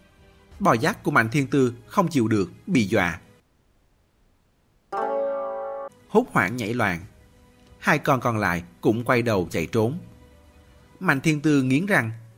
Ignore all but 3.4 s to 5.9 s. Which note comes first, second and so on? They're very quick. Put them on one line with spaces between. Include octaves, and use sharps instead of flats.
G3 A3 C#4